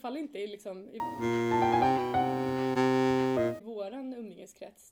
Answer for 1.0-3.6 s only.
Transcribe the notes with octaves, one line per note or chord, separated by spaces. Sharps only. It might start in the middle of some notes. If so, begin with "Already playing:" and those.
Already playing: A#5
A#2
A5
G5
G#5
C3 G5
B2
C3 F#5
C3
A#2 D#5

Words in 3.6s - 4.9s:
våran umgängeskrets.